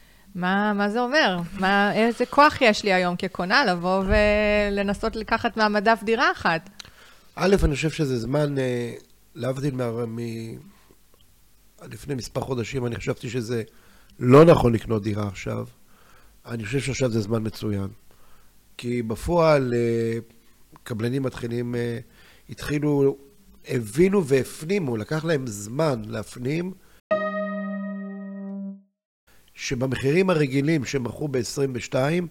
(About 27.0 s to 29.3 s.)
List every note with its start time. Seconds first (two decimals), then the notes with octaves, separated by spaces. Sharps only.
27.11 G3 D#5